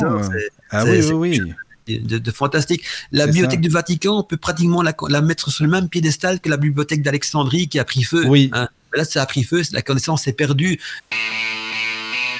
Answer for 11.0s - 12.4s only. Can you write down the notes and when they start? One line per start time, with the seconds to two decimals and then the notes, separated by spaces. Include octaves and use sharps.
11.12 A2
11.31 A2
11.72 A2
12.12 B2